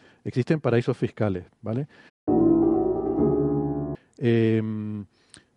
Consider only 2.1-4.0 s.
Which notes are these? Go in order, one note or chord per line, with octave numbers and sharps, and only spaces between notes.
A#1 A2 E3 F#4
F4
F4
G4
F#4
F#4
G4
G4
D2 C#3 F3 G#4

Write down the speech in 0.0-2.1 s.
Existen paraísos fiscales, ¿vale?